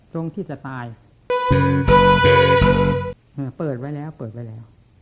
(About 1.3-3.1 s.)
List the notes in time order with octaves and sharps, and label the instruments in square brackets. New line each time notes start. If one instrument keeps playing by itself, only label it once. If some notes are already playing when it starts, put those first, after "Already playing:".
Already playing: [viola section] B4
[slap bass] F#2 C#3
[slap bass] F#1 [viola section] B4
[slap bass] F#2 C#3
F#1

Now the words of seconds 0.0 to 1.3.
ตรงที่จะตาย